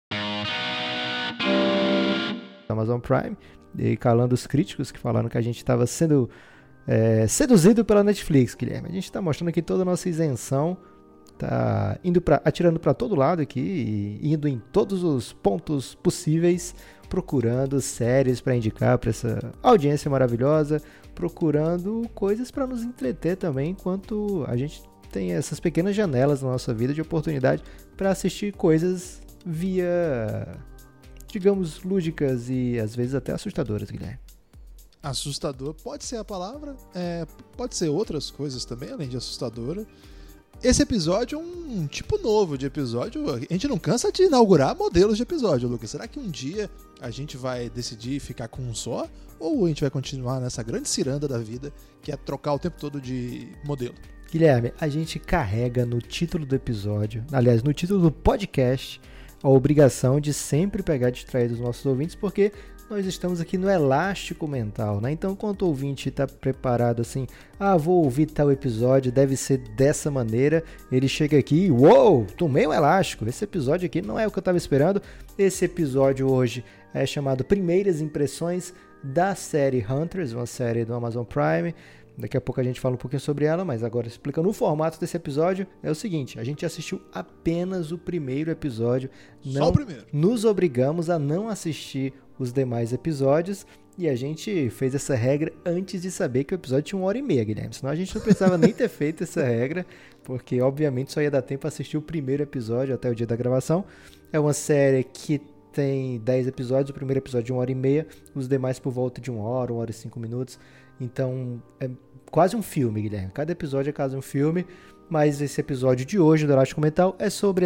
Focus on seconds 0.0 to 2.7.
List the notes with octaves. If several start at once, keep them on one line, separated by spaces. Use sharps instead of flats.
G#2
B3 D#4
G3 G#3 A#3 C4 E4 A#4